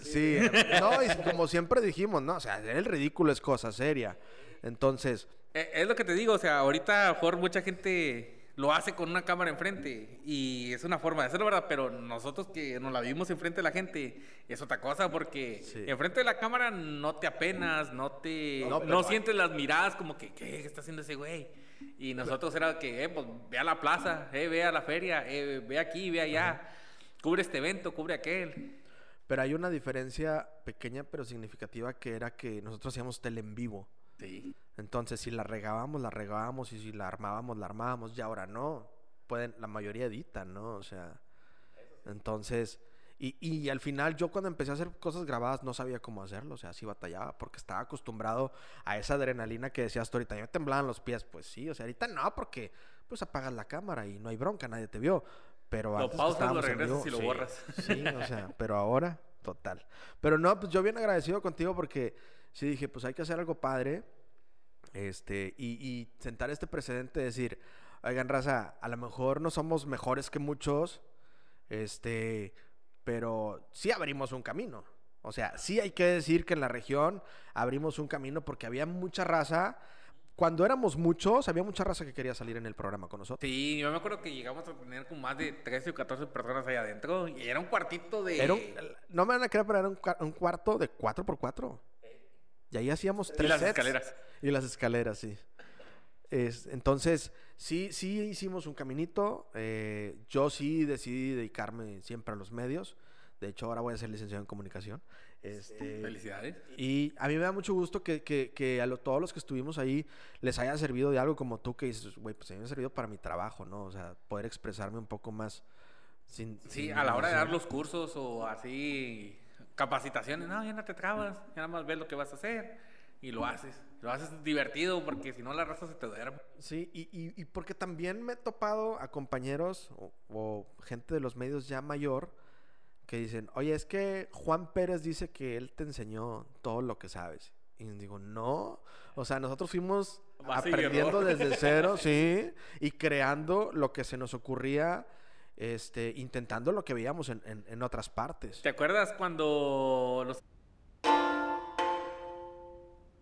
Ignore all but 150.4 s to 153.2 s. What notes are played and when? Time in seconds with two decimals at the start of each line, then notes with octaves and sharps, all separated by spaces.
151.04 E3 F3 D4 F4
151.78 F3